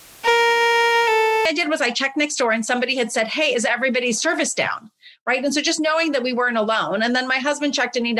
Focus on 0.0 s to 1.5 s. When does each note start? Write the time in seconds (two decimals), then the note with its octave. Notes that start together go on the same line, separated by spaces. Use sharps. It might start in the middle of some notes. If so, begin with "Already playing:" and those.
0.25 A#4
1.07 A4